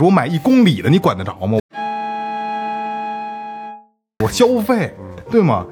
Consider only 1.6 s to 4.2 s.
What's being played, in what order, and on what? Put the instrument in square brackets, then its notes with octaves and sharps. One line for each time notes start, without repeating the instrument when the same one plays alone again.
[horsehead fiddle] A3 G#5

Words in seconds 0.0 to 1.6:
我买一公里的，你管得着吗？